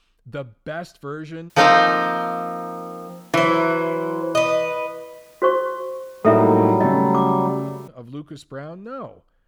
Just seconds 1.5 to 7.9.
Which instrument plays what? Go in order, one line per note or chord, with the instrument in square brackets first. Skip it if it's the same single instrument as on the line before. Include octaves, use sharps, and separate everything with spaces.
[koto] F3 A#3 C4 D#4 C5 F5
[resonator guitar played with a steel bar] E3 [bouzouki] F#3 C5
[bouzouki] B4 D#5
[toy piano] F#4 C5 C#6
[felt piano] A2 A#3 D#4 [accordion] F#3 G3 [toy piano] A4 E5 A#5
[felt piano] C#3 A3 [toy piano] D#5
[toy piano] D6